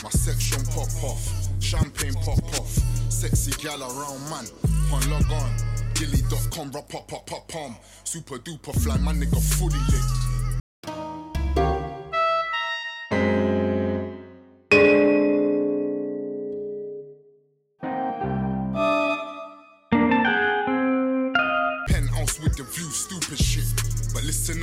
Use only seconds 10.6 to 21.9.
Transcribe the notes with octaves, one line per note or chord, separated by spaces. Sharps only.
E2 D#4
C#2 E4
D#3 G4 C#5 F5
E5
A#5
F#2 G#3 C4 B6
D3 G#3 C4 G#4 D#7
A#3 C4 D#4 F#5 G5
C2 G4
D4 E5 D6 D#6
A#3 D4
C4 A5
G#4 F#5 G5
C4
D#5 F5